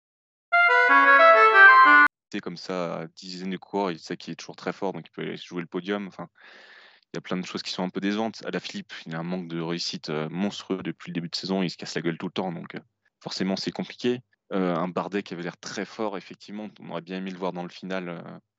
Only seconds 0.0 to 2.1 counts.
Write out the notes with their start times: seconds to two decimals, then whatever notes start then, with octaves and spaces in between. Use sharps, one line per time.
0.53 F5
0.69 B4
0.89 C#4
1.06 C#5
1.19 E5
1.35 A4
1.53 G4
1.68 C6
1.85 D4